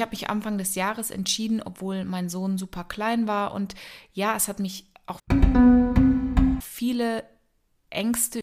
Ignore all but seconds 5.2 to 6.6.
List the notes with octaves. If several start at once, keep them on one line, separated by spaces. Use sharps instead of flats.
C#4
C4
B3
C4
C4